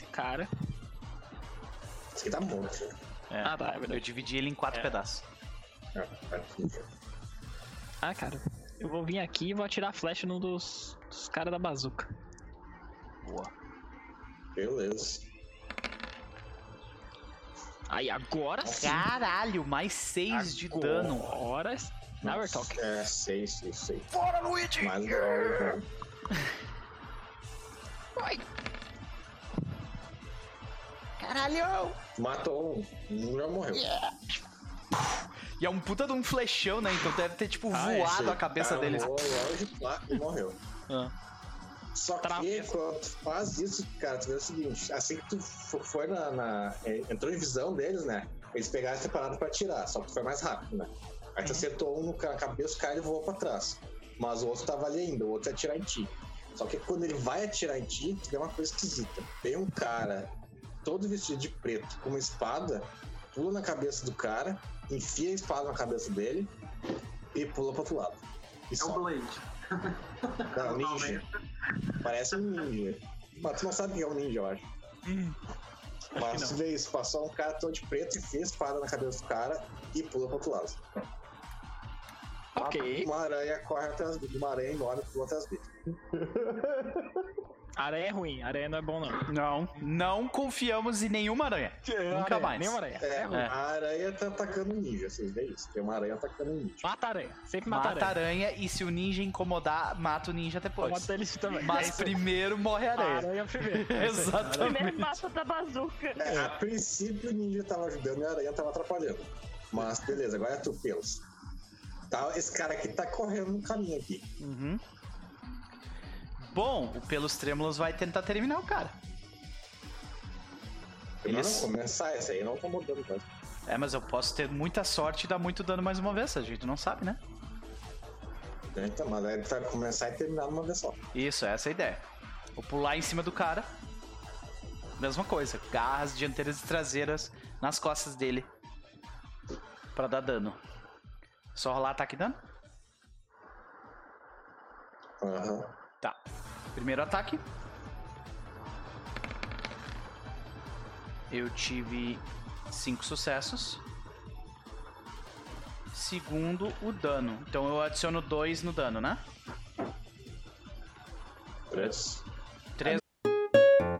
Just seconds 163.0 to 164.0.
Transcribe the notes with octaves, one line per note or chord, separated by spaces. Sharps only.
G#4
C#5
F2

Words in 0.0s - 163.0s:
cara. Esse aqui tá morto. É, Ah, tá, é eu dividi ele em quatro É. pedaços. É. Ah, cara. Eu vou vir aqui e vou atirar a flecha num dos, dos caras da bazuca. Boa. Beleza. Aí, agora sim. Caralho, mais seis de dano. Agora. Now we're talking. É, sei, sei, sei. Fora, Luigi! Mais dólar. Ai, Caralho! Matou um. Já morreu. E é um puta de um flechão, né? Então deve ter, tipo, Ah, voado esse a cabeça cara deles. voou longe lá e morreu. Ah. Só que quando tu faz isso, cara, tu vê o seguinte, assim que tu fo- foi na. na- é, entrou em visão deles, né? Eles pegaram separado pra atirar, só que tu foi mais rápido, né? Aí tu acertou um no ca- cabeça, o cara ele voou pra trás. Mas o outro tava ali ainda, o outro ia atirar em ti. Só que quando ele vai atirar em ti, tu vê uma coisa esquisita. Vem um cara todo vestido de preto com uma espada, pula na cabeça do cara, enfia a espada na cabeça dele e pula pro outro lado. E É o sobe. Blade. Não, ninja. Parece um ninja. Mas tu não sabe o que é um ninja, eu acho. Mas tu vê isso, passou um cara todo de preto e fez espada na cabeça do cara e pula pro outro lado. Ok. Uma aranha corre atrás dele, uma aranha enorme pula atrás dele. Aranha é ruim, aranha não é bom, não. Não, não confiamos em nenhuma aranha. Nunca Aranha, mais. Nenhuma aranha. É, É ruim. a aranha tá atacando o ninja, vocês veem isso? Tem uma aranha atacando o ninja. Mata a aranha. Sempre mata, Mata aranha. aranha e se o ninja incomodar, mata o ninja depois. Mata eles também. É Mas primeiro morre a A aranha. aranha primeiro. É. Exatamente. Primeiro mata da bazuca. É, a princípio o ninja tava ajudando e a aranha tava atrapalhando. Mas beleza, agora é tu, Pelos. Tá, esse cara aqui tá correndo no caminho aqui. Uhum. Bom, o Pelos Trêmulos vai tentar terminar o cara. Eles- não, começar, esse aí não tá mudando mais. É, mas eu posso ter muita sorte e dar muito dano mais uma vez, a gente não sabe, né? Então, mas aí vai começar e terminar numa vez só. Isso, essa é a ideia. Vou pular em cima do cara. Mesma coisa, garras dianteiras e traseiras nas costas dele. Pra dar dano. Só rolar ataque e dano? Aham. Tá. Primeiro ataque. Eu tive cinco sucessos. Segundo, o dano. Então eu adiciono dois no dano, né? Três. Três,